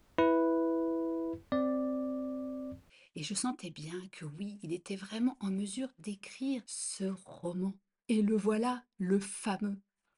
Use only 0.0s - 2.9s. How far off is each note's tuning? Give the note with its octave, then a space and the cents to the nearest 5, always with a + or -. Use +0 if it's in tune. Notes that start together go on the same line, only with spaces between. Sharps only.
E4 +0 B4 +0
C4 +0 D5 +0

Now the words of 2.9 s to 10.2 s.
et je sentais bien que oui, il était vraiment en mesure d'écrire ce roman. Et le voilà, le fameux.